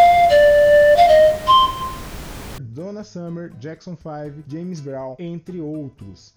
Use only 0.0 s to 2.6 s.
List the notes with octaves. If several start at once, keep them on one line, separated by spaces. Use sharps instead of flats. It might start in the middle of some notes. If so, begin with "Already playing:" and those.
Already playing: F5
D5
F5
D#5
C6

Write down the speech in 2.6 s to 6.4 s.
Donna Summer, Jackson 5, James Brown, entre outros.